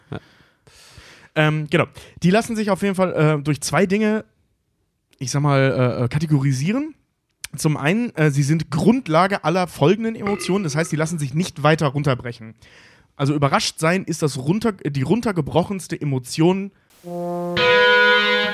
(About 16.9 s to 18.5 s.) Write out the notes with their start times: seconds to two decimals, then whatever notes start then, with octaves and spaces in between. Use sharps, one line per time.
17.05 F3
17.57 G#3 B4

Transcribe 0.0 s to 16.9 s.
Ja. Ähm, genau. Die lassen sich auf jeden Fall äh, durch zwei Dinge, ich sag mal, äh, äh, kategorisieren. Zum einen, äh, sie sind Grundlage aller folgenden Emotionen, das heißt, sie lassen sich nicht weiter runterbrechen. Also überrascht sein ist das runter, die runtergebrochenste Emotion